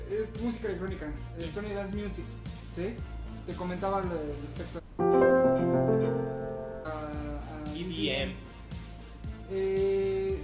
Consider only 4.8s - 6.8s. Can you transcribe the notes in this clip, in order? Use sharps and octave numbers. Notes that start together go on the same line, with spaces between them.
F3 G4
C4
C5
C4
C3
F3
C3
A3
A#4